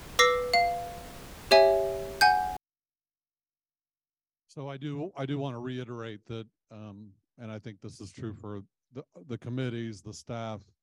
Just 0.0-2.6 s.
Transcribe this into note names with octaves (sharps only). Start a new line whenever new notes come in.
B4 D6 E6 A#6 C7
F5
G4 C#5 E5 G#5
F#5 G#5 G6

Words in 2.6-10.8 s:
So I do, I do want to reiterate that, um, and I think this is true for the, the committees, the staff,